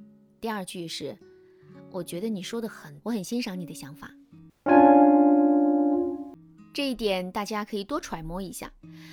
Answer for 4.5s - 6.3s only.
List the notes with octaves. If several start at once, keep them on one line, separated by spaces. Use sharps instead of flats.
C#4 D4 F4 G#5